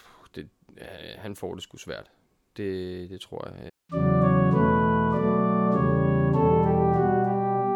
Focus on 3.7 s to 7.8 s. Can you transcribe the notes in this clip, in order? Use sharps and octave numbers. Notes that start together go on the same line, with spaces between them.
E2 C#3 F#3 D5
C#5
E2 B2 A3 B4
B2 F#3 A3 D5
E2 C#3 G3 C#5
E2 B2 G3 A4
G4
B2 G3 F#4
G4